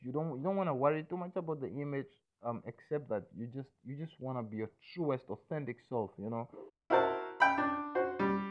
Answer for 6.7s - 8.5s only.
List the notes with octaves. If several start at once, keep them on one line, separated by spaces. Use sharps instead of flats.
E4 F#4 A#4 C5 A5
G5 B5
D4
F#4 C5
G3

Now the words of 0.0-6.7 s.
You don't you don't want to worry too much about the image um except that you just you just want to be your truest authentic self you know?